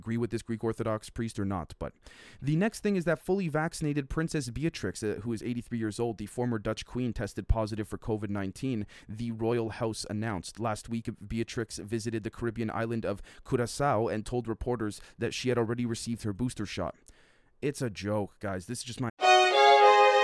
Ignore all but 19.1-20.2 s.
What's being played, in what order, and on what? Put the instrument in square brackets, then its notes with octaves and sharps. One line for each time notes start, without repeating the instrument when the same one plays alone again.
[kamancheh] F#4 [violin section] D#5 F#5
[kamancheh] G#4 [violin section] C#5 F5
[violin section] C5 D#5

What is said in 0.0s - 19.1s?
agree with this Greek Orthodox priest or not. But the next thing is that fully vaccinated Princess Beatrix, uh, who is 83 years old, the former Dutch queen, tested positive for COVID 19. The royal house announced. Last week, Beatrix visited the Caribbean island of Curacao and told reporters that she had already received her booster shot it's a joke, guys. This is just my